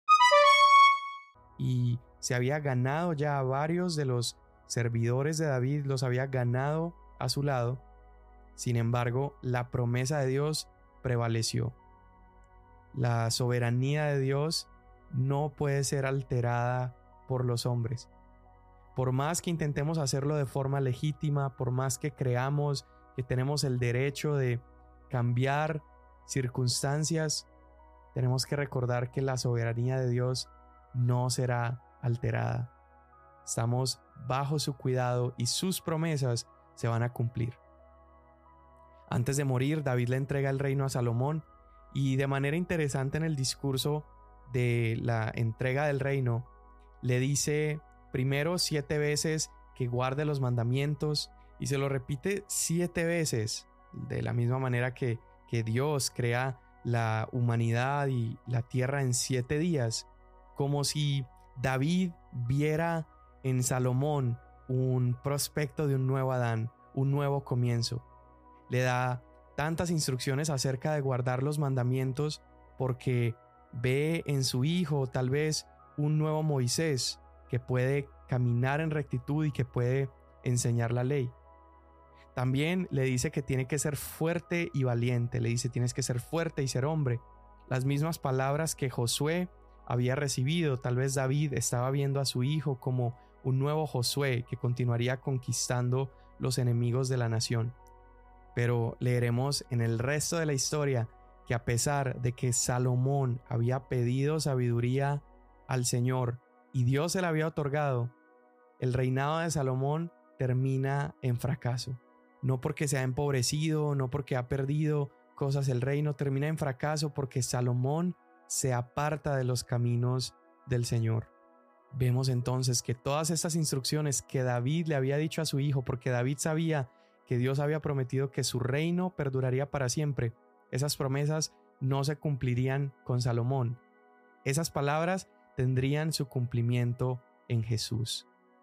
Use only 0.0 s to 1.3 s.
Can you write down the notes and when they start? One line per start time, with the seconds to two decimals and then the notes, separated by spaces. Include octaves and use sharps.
0.08 D#6
0.19 B5
0.31 D5
0.43 C#6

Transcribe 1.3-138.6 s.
y se había ganado ya a varios de los servidores de David, los había ganado a su lado. Sin embargo, la promesa de Dios prevaleció. La soberanía de Dios no puede ser alterada por los hombres. Por más que intentemos hacerlo de forma legítima, por más que creamos que tenemos el derecho de cambiar circunstancias, tenemos que recordar que la soberanía de Dios no será alterada. Estamos bajo su cuidado y sus promesas se van a cumplir. Antes de morir, David le entrega el reino a Salomón y de manera interesante en el discurso de la entrega del reino, le dice primero siete veces que guarde los mandamientos y se lo repite siete veces, de la misma manera que, que Dios crea la humanidad y la tierra en siete días, como si David viera en Salomón un prospecto de un nuevo Adán, un nuevo comienzo. Le da tantas instrucciones acerca de guardar los mandamientos porque ve en su hijo tal vez un nuevo Moisés que puede caminar en rectitud y que puede enseñar la ley. También le dice que tiene que ser fuerte y valiente, le dice tienes que ser fuerte y ser hombre. Las mismas palabras que Josué había recibido, tal vez David estaba viendo a su hijo como un nuevo Josué que continuaría conquistando los enemigos de la nación. Pero leeremos en el resto de la historia que a pesar de que Salomón había pedido sabiduría al Señor y Dios se la había otorgado, el reinado de Salomón termina en fracaso no porque se ha empobrecido, no porque ha perdido cosas el reino, termina en fracaso porque Salomón se aparta de los caminos del Señor. Vemos entonces que todas estas instrucciones que David le había dicho a su hijo, porque David sabía que Dios había prometido que su reino perduraría para siempre, esas promesas no se cumplirían con Salomón. Esas palabras tendrían su cumplimiento en Jesús.